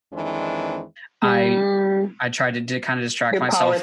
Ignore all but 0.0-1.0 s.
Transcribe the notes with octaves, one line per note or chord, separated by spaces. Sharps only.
F2 D#3 E3 G#3 C4 D4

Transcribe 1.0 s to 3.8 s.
Mm. I I tried to, to kind of distract myself.